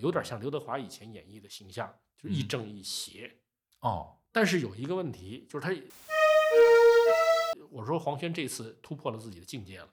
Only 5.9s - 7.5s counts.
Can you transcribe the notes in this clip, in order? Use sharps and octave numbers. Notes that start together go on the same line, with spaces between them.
D#5
A#4
E5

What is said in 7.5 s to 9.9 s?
我说黄轩这次突破了自己的境界了。